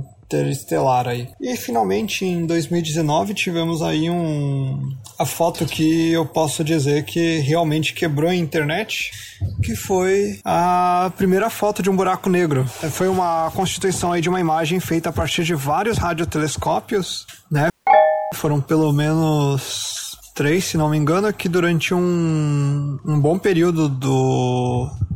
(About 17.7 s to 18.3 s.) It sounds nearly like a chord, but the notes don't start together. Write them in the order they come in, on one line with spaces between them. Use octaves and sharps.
G5 G#5 D#5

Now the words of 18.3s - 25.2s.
Foram pelo menos três, se não me engano, que durante um, um bom período do